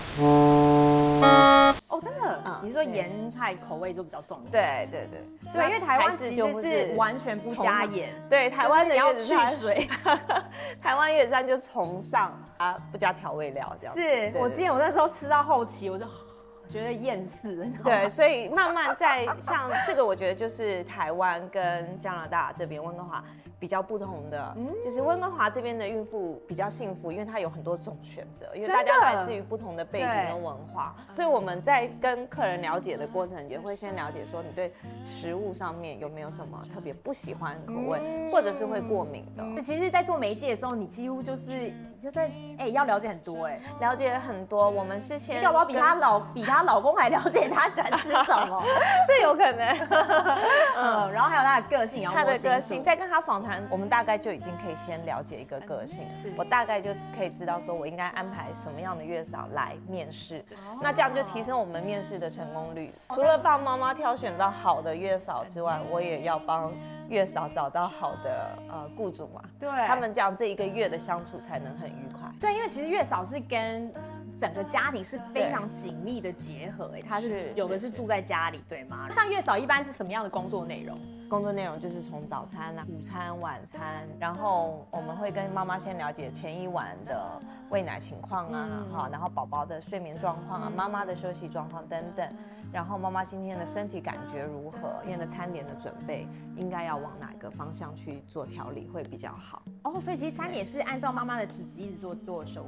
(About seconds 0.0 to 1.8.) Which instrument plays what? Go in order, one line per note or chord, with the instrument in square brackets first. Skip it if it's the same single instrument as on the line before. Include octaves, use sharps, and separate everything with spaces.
[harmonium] D3
[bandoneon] C#4 D#5 C#6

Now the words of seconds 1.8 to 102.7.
哦，真的？嗯，你说盐菜口味就比较重。对对对对，因为台湾其实是完全不加盐。对，台湾的要去水。台湾月子餐就崇尚啊不加调味料这样。是我记得我那时候吃到后期，我就。觉得厌世，对，所以慢慢在像这个，我觉得就是台湾跟加拿大这边温哥华比较不同的，就是温哥华这边的孕妇比较幸福，因为它有很多种选择，因为大家来自于不同的背景跟文化，所以我们在跟客人了解的过程，也会先了解说你对食物上面有没有什么特别不喜欢口味，或者是会过敏的。其实，在做媒介的时候，你几乎就是就是哎要了解很多哎，了解很多。我们是先要不要比他老比他。老公还了解她喜欢吃什么，这有可能。嗯，然后还有她的个性，她的个性，在跟她访谈，我们大概就已经可以先了解一个个性，是我大概就可以知道说我应该安排什么样的月嫂来面试，那这样就提升我们面试的成功率。除了帮妈妈挑选到好的月嫂之外，我也要帮月嫂找到好的呃雇主嘛，对，他们这样这一个月的相处才能很愉快。对，因为其实月嫂是跟。整个家庭是非常紧密的结合，哎，他是有的是住在家里，对吗？像月嫂一般是什么样的工作内容？工作内容就是从早餐啊、午餐、晚餐，然后我们会跟妈妈先了解前一晚的喂奶情况啊，哈、然后宝宝的睡眠状况啊，妈妈的休息状况等等，然后妈妈今天的身体感觉如何，今天的餐点的准备应该要往哪个方向去做调理会比较好。哦，所以其实餐点是按照妈妈的体质一直做做修复。